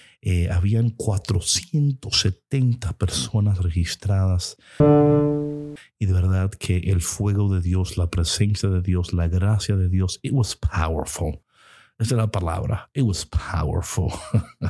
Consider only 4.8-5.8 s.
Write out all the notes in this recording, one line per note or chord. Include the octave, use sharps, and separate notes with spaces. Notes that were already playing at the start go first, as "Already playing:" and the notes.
Already playing: D3